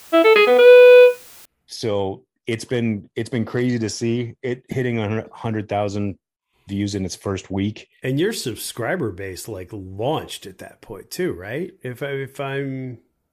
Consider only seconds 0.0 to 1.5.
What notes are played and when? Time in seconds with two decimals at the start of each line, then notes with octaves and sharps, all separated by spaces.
0.13 E4
0.24 A4
0.36 G#4
0.47 B3
0.58 B4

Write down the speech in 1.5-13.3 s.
So it's been it's been crazy to see it hitting a hundred thousand views in its first week. And your subscriber base like launched at that point too, right? If I if I'm